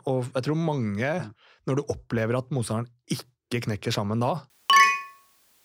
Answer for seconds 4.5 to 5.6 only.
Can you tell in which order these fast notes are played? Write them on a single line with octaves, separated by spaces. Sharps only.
C#6 A6 C#7 B6 D#7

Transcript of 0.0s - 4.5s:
Og jeg tror mange, når du opplever at motstanderen ikke knekker sammen da,